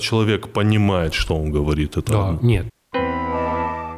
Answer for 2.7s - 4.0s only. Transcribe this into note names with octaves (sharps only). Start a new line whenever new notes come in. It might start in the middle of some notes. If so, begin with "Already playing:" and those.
E2 C4 B4 B5
D#5 A5 D6